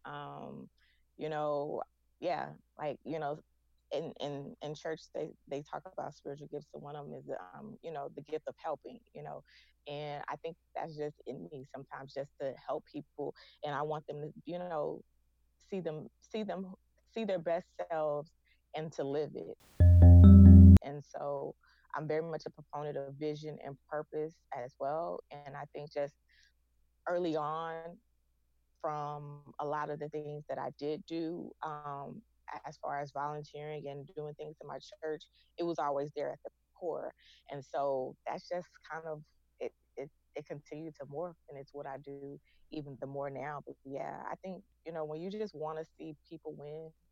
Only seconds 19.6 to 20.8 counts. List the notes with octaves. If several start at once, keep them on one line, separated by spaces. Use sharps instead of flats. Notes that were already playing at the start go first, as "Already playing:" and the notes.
F2
F2
G3
F2